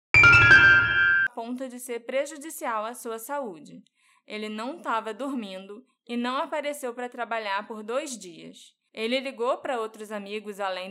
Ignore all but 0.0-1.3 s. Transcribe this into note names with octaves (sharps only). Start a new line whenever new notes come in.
D7
F6
E7
G#6
G6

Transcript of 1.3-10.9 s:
ponto de ser prejudicial à sua saúde. Ele não estava dormindo e não apareceu para trabalhar por dois dias. Ele ligou para outros amigos além